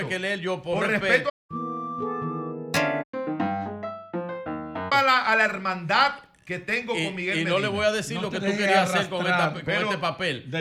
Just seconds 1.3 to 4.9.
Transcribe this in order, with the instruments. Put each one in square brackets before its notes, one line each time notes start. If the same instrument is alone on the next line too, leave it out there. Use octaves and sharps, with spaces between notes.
[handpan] E3 A#3 B3 [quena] D6
[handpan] B3 G#4 A4
D#3 E3 B3
[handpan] D3 F#5 [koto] C#4 D4 F4 [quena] E5
[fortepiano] C4
D#3
G2
G#3
E5
F3
C5
D#2
F#2